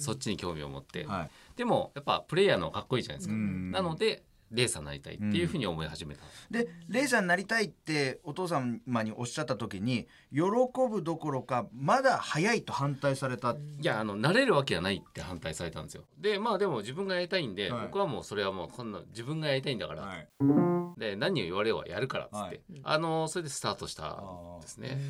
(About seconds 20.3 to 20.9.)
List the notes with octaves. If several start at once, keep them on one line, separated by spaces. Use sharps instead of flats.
C#3
D3
F3